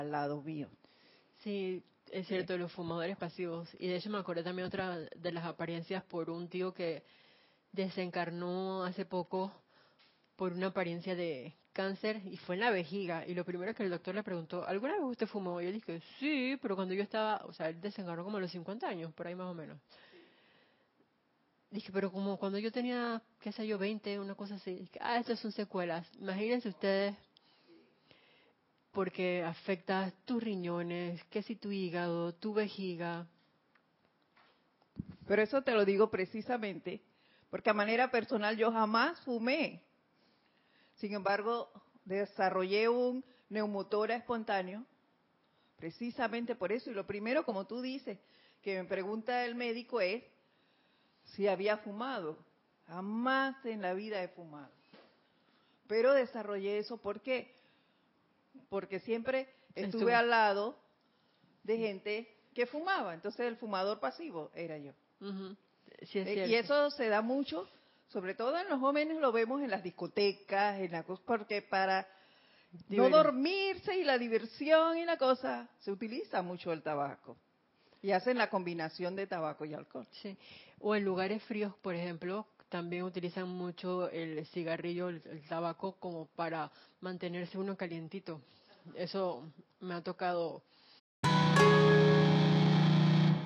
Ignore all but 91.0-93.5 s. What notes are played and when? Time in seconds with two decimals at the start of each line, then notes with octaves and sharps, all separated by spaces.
91.24 D#3 F#3 B4
91.56 G#4 C#5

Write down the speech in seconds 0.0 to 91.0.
al lado mío. Sí, es cierto, los fumadores pasivos. Y de hecho me acordé también otra de las apariencias por un tío que desencarnó hace poco por una apariencia de cáncer y fue en la vejiga. Y lo primero que el doctor le preguntó, ¿alguna vez usted fumó? Y él dije, sí, pero cuando yo estaba, o sea, él desencarnó como a los 50 años, por ahí más o menos. Dije, pero como cuando yo tenía, qué sé yo, 20, una cosa así. Ah, estas son secuelas. Imagínense ustedes, porque afecta tus riñones, qué si tu hígado, tu vejiga. Pero eso te lo digo precisamente porque a manera personal yo jamás fumé. Sin embargo, desarrollé un neumotora espontáneo, precisamente por eso. Y lo primero, como tú dices, que me pregunta el médico es si había fumado. Jamás en la vida he fumado. Pero desarrollé eso, ¿por qué? Porque siempre estuve al lado de gente que fumaba. Entonces el fumador pasivo era yo. Eh, y eso se da mucho, sobre todo en los jóvenes lo vemos en las discotecas, en la cosa, porque para no dormirse y la diversión y la cosa, se utiliza mucho el tabaco. Y hacen la combinación de tabaco y alcohol. Sí. O en lugares fríos, por ejemplo, también utilizan mucho el cigarrillo, el, tabaco, como para mantenerse uno calientito. Eso me ha tocado